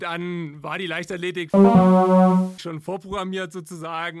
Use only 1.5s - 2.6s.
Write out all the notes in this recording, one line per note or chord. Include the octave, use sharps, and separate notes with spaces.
G3
A#3
F#3